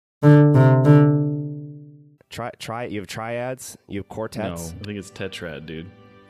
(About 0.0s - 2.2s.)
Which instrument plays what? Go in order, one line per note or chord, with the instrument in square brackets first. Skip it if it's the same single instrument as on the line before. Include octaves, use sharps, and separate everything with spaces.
[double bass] D3
C3
D3